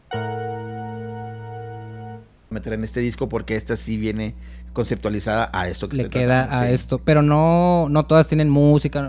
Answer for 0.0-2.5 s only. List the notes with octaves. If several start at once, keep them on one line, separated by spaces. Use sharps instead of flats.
A2 A#4 F#5